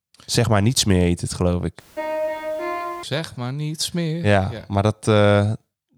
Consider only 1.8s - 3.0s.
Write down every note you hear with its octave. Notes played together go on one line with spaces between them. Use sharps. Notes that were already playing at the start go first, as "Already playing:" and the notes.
D#4
D#4
F4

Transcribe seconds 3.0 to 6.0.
Zeg maar niets meer. Ja, maar dat, eh,